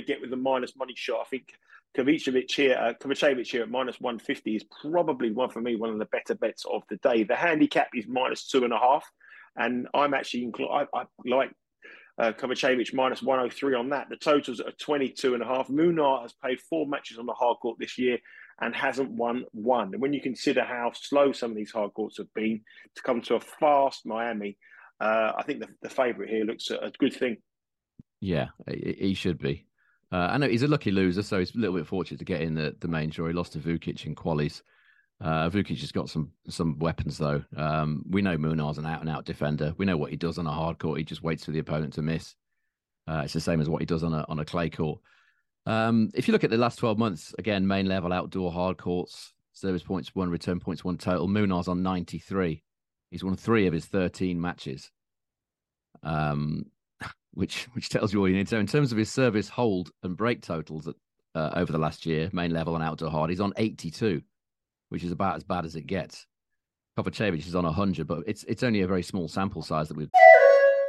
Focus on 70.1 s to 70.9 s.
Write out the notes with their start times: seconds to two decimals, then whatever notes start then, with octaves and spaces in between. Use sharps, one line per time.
70.14 F#5
70.19 E5
70.34 B4
70.39 C#5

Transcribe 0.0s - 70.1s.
get with the minus money shot, I think Kovacevic here, uh, Kovacevic here at minus 150 is probably one for me, one of the better bets of the day. The handicap is minus two and a half. And I'm actually, I, I like Uh, Kovacevic minus 103 on that. The totals are 22 and a half. Munar has played four matches on the hard court this year and hasn't won one. And when you consider how slow some of these hard courts have been to come to a fast Miami, uh, I think the, the favourite here looks a, a, good thing. Yeah, he should be. Uh, I know he's a lucky loser, so he's a little bit fortunate to get in the, the main draw. He lost to Vukic in qualies. Uh, Vukic has got some some weapons though. Um, we know Munar's an out and out defender. We know what he does on a hard court. He just waits for the opponent to miss. Uh, it's the same as what he does on a on a clay court. Um, if you look at the last twelve months, again, main level outdoor hard courts, service points one, return points one total. Munar's on ninety three. He's won three of his thirteen matches. Um, which which tells you all you need know. In terms of his service hold and break totals at, uh, over the last year, main level and outdoor hard, he's on eighty two which is about as bad as it gets. Kovacevic is on 100, but it's it's only a very small sample size that we've